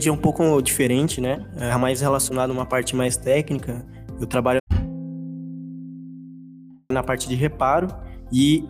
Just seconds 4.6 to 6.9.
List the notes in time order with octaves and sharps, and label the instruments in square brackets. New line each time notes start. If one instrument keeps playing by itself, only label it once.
[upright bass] E3 C4